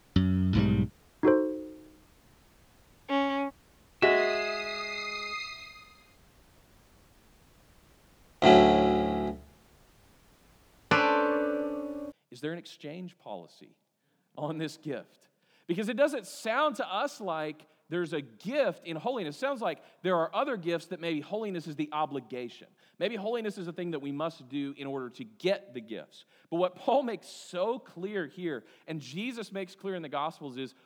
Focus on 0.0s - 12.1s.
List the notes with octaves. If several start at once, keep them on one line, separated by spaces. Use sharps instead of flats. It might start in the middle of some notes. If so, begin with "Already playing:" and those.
F#2
B1 G#2 E3 G3
D#4 F#4 A4 C5
C#4
G#3 F#4 E5 D#6 C7
D2 A2 F#3 C#4
C#4 D4 A4 B4 C5 D5